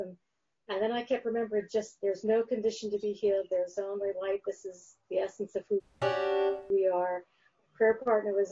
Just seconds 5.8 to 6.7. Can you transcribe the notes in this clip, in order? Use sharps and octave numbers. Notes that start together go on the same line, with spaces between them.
C#4 D4 F#4 G4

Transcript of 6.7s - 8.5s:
we are. Prayer partner was